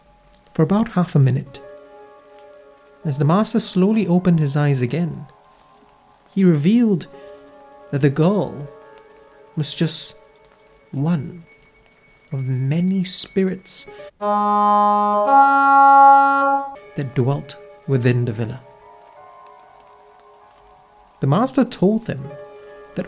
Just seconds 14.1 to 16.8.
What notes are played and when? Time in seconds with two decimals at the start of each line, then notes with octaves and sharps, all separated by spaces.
14.21 G#3
15.26 C#4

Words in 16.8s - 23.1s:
that dwelt within the villa. The master told them that